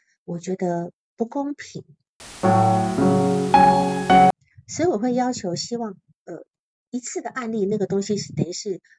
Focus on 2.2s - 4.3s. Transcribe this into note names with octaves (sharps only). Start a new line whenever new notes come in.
A2 F#3
C#3 F#3
C#3 F#3 G#5
C#3 F#3 F#5